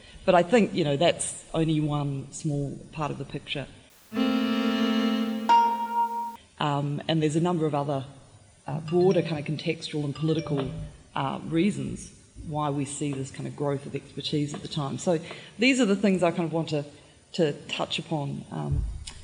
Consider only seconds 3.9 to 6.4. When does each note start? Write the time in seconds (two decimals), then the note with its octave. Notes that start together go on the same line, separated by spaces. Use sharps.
4.12 A3 A#3 C4
5.49 A#4